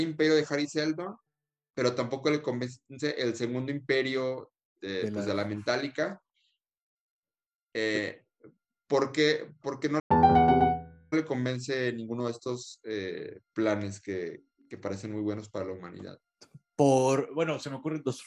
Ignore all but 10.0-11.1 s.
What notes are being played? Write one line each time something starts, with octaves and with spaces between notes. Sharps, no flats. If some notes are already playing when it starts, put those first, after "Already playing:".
E2 A5
G5
E2
F#5
C3 F#5
F#5